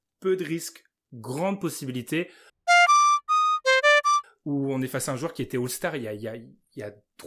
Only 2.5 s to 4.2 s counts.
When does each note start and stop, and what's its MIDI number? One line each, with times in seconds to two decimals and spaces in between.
2.68 2.87 77
2.88 3.15 86
3.29 3.55 87
3.65 3.79 72
3.83 3.99 74
4.04 4.17 86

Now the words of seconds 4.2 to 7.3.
où on est face à un joueur qui était All-Star il y il y a